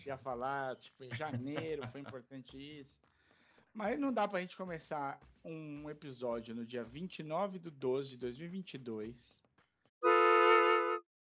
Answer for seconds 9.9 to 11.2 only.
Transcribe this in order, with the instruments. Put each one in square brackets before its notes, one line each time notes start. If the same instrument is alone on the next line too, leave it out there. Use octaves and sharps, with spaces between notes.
[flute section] F4 A4 B4 D#6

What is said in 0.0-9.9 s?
Que ele ia falar, tipo, em janeiro foi importante isso. Mas não dá pra gente começar um episódio no dia 29 de 12 de 2022,